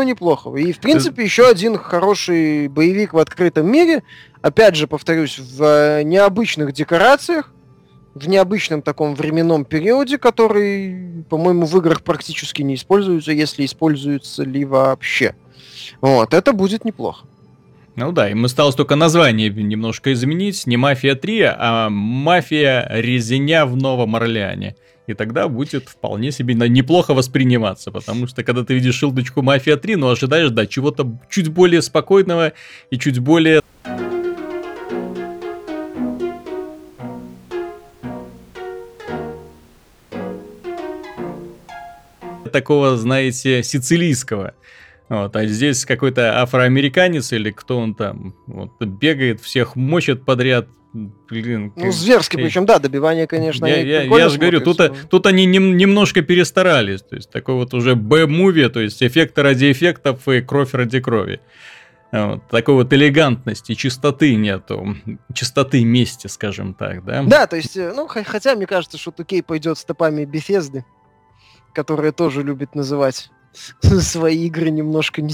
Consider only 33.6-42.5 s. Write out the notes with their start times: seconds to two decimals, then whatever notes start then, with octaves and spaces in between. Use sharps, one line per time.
33.85 G#2 F#3 B3 D#5 F#5
33.98 F4 G#4
34.11 F4
34.24 F4
34.37 D#4 F#4
34.50 F4
34.63 F4 G#4
34.76 F#4 A#4
34.89 B1 B2 F#3 A#3 F4 G#4
35.15 F4 G#4
35.42 F4 G#4
35.67 D#4 F#4
35.94 D#2 D#3 G#3 B3
36.20 F4
36.46 D#4 F#4
36.98 B1 B2 A#3
37.51 F4 G#4
38.03 B1 B2 A#3
38.55 F#4 A#4
39.00 G#4
39.08 D#2 D#3 A#3 F#4 A#4
40.12 G#2 F#3 A#3 G#4 B4
40.64 F4
40.77 D#4 F#4
41.03 G#5 B5
41.17 D2 D3 F3 A#3
41.69 F5 G#5
42.21 F3 A#3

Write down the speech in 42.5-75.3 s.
такого, знаете, сицилийского. Вот, а здесь какой-то афроамериканец или кто он там, вот, бегает, всех мочит подряд. Блин, ну, зверски, и... причем, да, добивание, конечно. Я, я, я же говорю, тут, но... тут они нем, немножко перестарались. То есть, такой вот уже Б-муви, то есть эффекты ради эффектов и кровь ради крови. Вот, такой вот элегантности, чистоты нету, чистоты мести, скажем так, да? Да, то есть, э, ну, хотя мне кажется, что Тукей пойдет стопами Бефезды, которые тоже любят называть свои игры немножко не